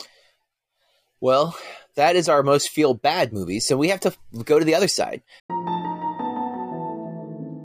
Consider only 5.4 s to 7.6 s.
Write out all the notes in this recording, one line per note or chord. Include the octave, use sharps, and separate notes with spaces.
F3 A#5
D#4 A5
D#4 A#5
D#4 A#5
B3 A5
B3 A5
F#3 A5
E3
A3
E3
D#3
C4